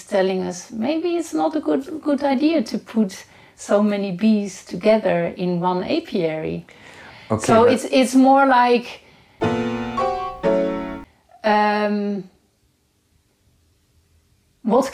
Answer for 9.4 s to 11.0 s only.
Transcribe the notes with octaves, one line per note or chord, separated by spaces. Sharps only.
A#2 B3 F4 A4
F#4 G4 C5 C#6
F#3 A3 C#4 E4 C#5